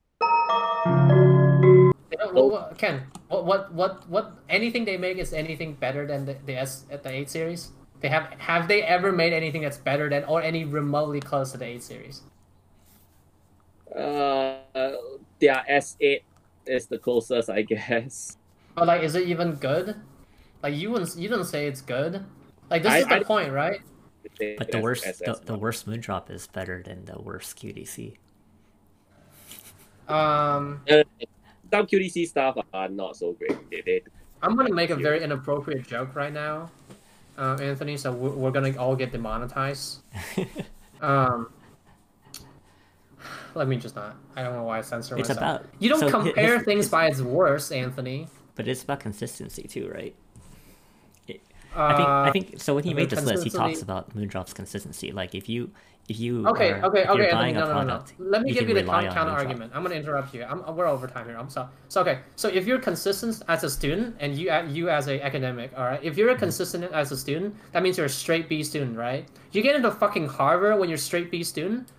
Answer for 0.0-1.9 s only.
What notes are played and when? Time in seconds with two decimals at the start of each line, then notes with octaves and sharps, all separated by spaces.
0.21 A#4 A#5
0.49 E5 D6
0.85 C#3 F3
1.10 F#4 D5
1.63 F#4 G4